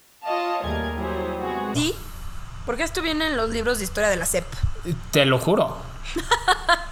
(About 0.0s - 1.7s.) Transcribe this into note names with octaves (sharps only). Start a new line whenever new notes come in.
F4 C#5 D#5 F5 A5
D#2 G3 A3 G#4 A#4 G#6
F#3 G3 E4 G#4 C5
C3 G#3 B3 F#4 G#4